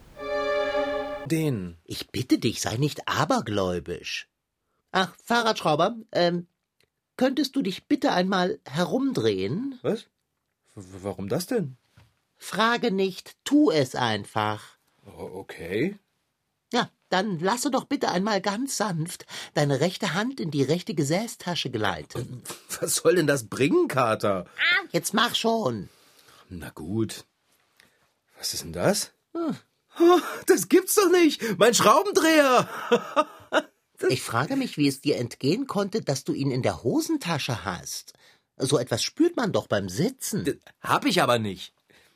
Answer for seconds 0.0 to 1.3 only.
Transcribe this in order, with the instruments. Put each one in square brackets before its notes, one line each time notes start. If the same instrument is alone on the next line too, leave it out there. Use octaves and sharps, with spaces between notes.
[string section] C#4 G#4 D5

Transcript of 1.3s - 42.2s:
den. Ich bitte dich, sei nicht abergläubisch. Ach, Fahrradschrauber, ähm, könntest du dich bitte einmal herumdrehen? Was? W warum das denn? Frage nicht, tu es einfach. O- Okay. Ja, dann lasse doch bitte einmal ganz sanft deine rechte Hand in die rechte Gesäßtasche gleiten. Was soll denn das bringen, Kater? Jetzt mach schon. Na gut. Was ist denn das? Oh, das gibt's doch nicht! Mein Schraubendreher! Ich frage mich, wie es dir entgehen konnte, dass du ihn in der Hosentasche hast. So etwas spürt man doch beim Sitzen. Hab ich aber nicht.